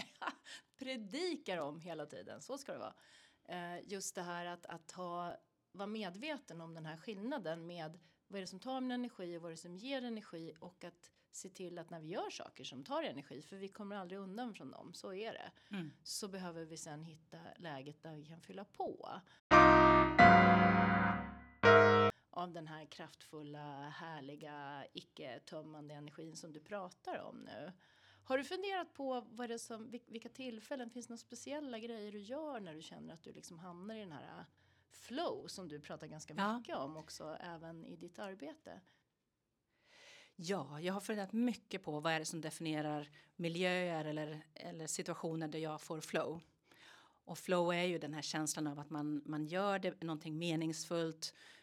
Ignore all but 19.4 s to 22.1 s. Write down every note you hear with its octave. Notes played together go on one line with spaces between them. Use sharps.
C2 D#4 F4 D6
C#2 G#2 F#3 B3 F5 B6
G#2 A#4 E5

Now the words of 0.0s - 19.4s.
predikar om hela tiden. Så ska det vara. Eh, just det här att, att ha, vara medveten om den här skillnaden med vad är det som tar min energi och vad är det som ger energi och att se till att när vi gör saker som tar energi, för vi kommer aldrig undan från dem, så är det, mm. så behöver vi sen hitta läget där vi kan fylla på